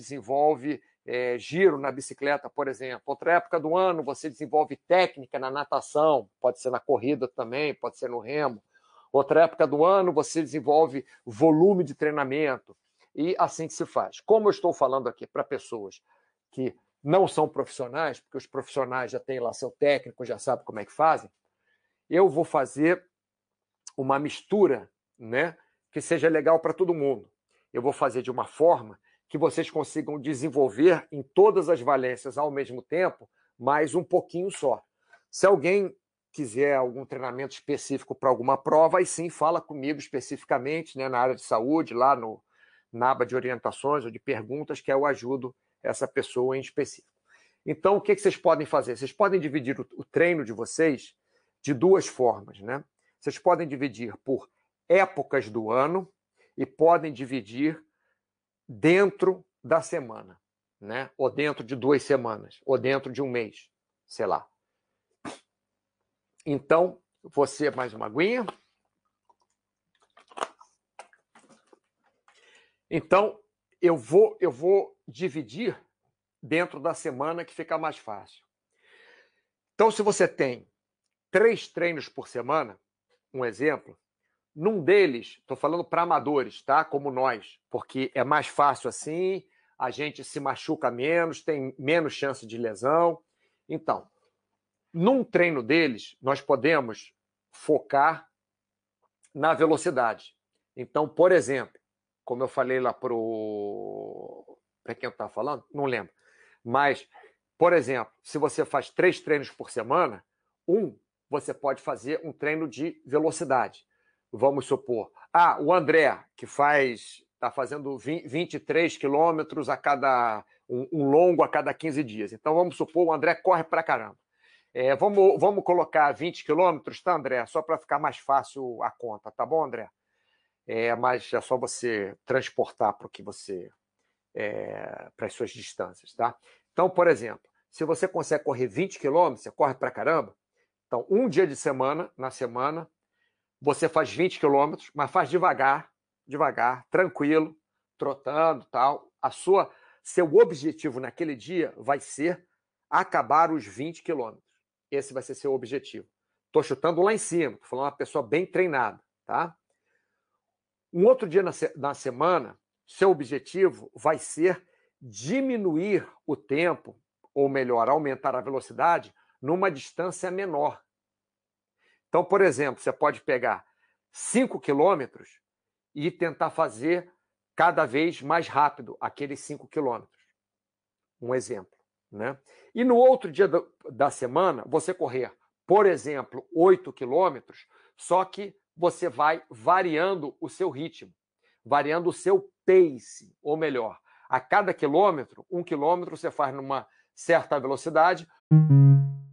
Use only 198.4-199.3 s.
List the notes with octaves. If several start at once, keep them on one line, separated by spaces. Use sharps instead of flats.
D#3
C#3